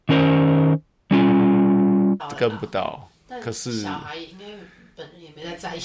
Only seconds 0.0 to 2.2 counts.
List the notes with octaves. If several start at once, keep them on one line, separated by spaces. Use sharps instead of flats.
D#3 C#4 A#4 C5
G3 C#4 F4